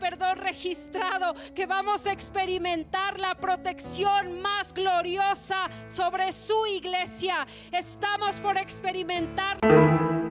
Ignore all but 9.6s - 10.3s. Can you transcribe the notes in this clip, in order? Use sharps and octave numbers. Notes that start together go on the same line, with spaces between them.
A3
D#3
E4
E3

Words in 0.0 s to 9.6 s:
perdón, registrado que vamos a experimentar la protección más gloriosa sobre su iglesia. Estamos por experimentar